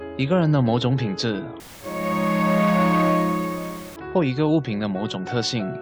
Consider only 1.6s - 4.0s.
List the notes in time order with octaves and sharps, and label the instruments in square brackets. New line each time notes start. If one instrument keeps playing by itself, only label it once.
[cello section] F3 G#3 D#4 C#5